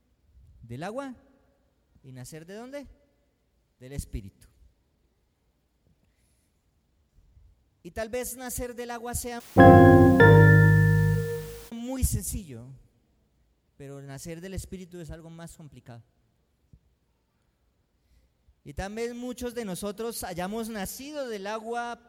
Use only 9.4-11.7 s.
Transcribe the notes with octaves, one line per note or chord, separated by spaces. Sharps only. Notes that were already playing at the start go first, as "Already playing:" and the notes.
G#1 F#2 C4 F4 G#6
G#1 A#4 A6